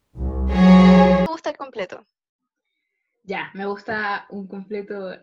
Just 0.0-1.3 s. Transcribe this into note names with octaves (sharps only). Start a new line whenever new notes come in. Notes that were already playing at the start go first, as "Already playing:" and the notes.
C2
C2 F3 F#3 G#4 C#5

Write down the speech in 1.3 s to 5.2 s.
gusta el completo? Ya, me gusta un completo